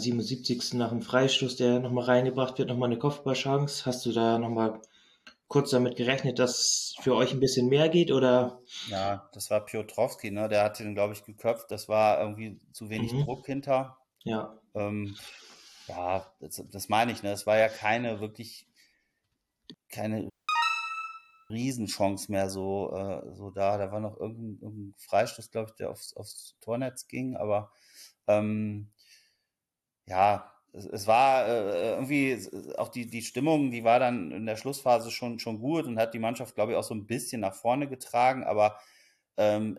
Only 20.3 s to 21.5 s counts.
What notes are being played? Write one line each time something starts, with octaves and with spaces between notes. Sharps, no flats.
D#6
A#5
E6